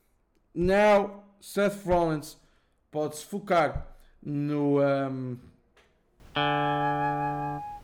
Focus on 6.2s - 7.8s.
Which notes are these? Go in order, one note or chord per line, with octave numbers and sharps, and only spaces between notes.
D3 G#5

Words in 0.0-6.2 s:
Now, Seth Rollins pode se focar no, um,